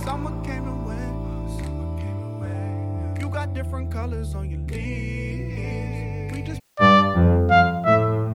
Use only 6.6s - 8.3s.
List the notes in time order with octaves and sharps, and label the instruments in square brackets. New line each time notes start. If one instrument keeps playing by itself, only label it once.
[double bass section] G2 [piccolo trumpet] D5
[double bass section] F2
[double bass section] F2 [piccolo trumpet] F5
[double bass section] A2 [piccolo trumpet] E5